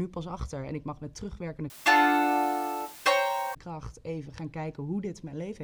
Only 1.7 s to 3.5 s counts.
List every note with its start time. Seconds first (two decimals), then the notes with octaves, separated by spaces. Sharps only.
1.86 D4 F4 A4 F#5
3.06 C5 C#5 G5 A#5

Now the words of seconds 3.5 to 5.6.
kracht... even gaan kijken hoe dit mijn leven